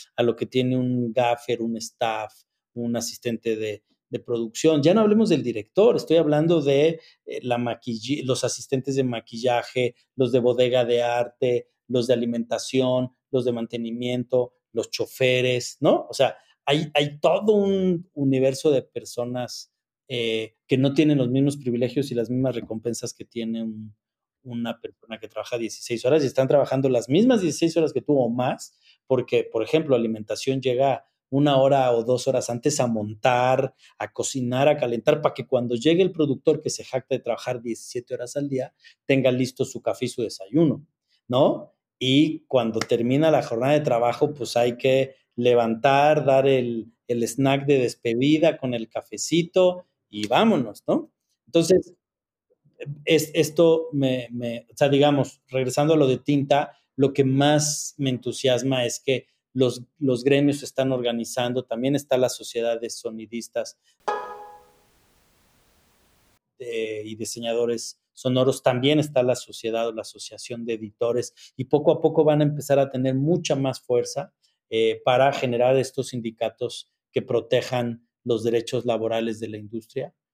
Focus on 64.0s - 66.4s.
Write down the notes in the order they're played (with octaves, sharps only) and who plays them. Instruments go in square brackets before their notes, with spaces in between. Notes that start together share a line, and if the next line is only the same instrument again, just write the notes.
[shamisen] G#3 G#4 B4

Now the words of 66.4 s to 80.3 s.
y diseñadores sonoros, también está la sociedad o la asociación de editores y poco a poco van a empezar a tener mucha más fuerza eh, para generar estos sindicatos que protejan los derechos laborales de la industria